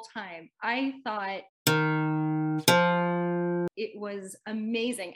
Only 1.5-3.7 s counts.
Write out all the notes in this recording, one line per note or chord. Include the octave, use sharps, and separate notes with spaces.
D#3
F3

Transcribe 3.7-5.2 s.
it was amazing.